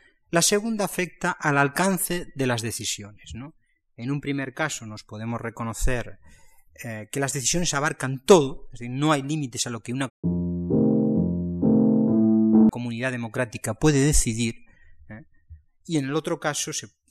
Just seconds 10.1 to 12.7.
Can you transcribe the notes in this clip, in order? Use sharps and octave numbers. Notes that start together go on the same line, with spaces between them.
F2
C3 D#3 A3 C4
F2
C3 D#3 A3 C4
A2
A3 D#4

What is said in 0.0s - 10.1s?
La segunda afecta al alcance de las decisiones. ¿no? En un primer caso nos podemos reconocer eh, que las decisiones abarcan todo, es decir, no hay límites a lo que una